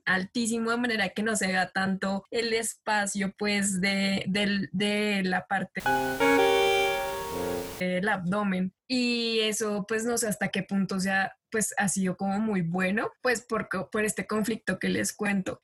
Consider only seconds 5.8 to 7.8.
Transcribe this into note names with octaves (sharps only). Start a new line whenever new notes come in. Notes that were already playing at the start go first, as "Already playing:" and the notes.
C3 G#5 F#6
C#4 A#4 C#5
G4
F2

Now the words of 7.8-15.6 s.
del abdomen. Y eso, pues, no sé hasta qué punto sea pues ha sido como muy bueno, pues por, por este conflicto que les cuento.